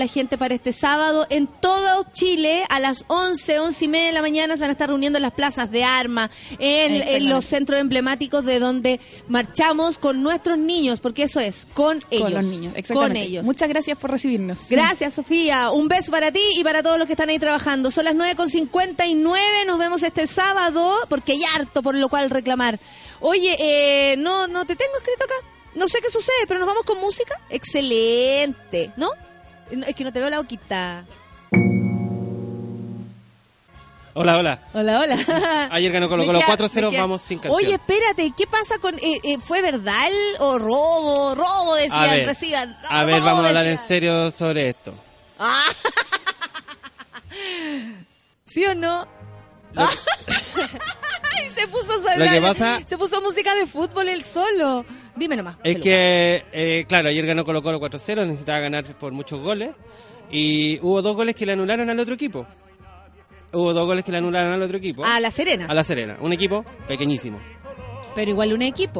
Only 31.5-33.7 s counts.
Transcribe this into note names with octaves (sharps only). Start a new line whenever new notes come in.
G2 A#2 F#3 C#7